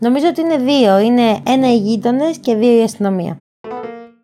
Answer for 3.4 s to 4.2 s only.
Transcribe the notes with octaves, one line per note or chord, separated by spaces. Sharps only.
A3
B3
A4
A#3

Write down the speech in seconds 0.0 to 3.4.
Νομίζω ότι είναι δύο. Είναι ένα οι γείτονες και δύο η αστυνομία.